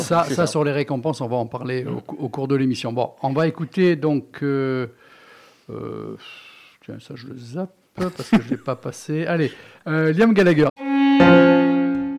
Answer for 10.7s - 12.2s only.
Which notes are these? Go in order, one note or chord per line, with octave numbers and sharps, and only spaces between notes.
C#4
F3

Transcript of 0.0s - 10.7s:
ça, ça, sur les récompenses, on va en parler au, cou- au cours de l'émission. Bon, on va écouter donc. euh, euh, tiens, ça, je le zappe parce que je ne l'ai pas passé. Allez, euh, Liam Gallagher.